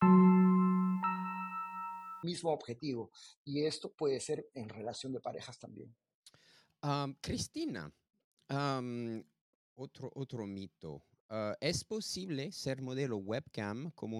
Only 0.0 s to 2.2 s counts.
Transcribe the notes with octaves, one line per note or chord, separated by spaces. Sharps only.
F#3 A5 C6 E6
A#5 E6